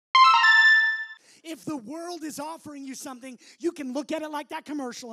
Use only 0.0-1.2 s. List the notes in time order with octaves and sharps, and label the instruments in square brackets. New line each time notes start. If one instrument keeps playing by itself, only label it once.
[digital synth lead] C6
E6
A#5
A6